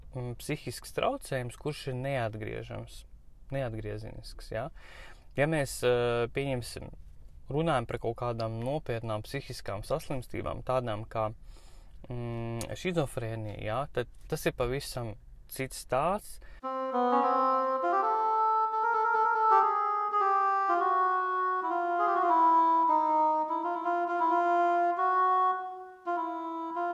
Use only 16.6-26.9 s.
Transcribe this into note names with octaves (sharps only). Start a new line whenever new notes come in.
C4
B3
C#4
C4
F4
G4
A4
A4
A#4
A4
A#4
A4
A#4
A4
G4
G#4
G#4
G4
F4
F#4
E4
F4
G#4
G4
F#4
F4
E4
D#4
E4
F4
E4
F4
F4
E4
F4
F#4
F4
E4
F4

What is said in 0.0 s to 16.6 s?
mm, psihisks traucējums, kurš ir neatgriežams, neatgriezenisks. Ja, ja mēs uh, pieņemsim, runājam par kaut kādām nopietnām psihiskām saslimstībām, tādām kā mm, šizofrēnija, jā, tad tas ir pavisam cits stāsts,